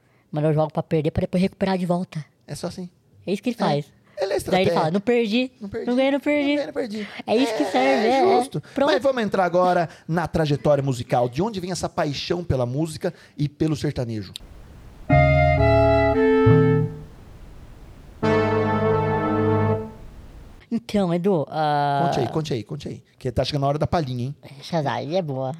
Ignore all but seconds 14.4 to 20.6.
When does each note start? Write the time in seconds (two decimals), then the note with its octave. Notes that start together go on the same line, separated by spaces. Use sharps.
15.10 D#2 C#3 C#4 D#5 F5
15.58 D1 C#4 G#4 E5
16.14 C4 A4
16.46 A#2 D#3
18.22 G#2 D#3 A3 A4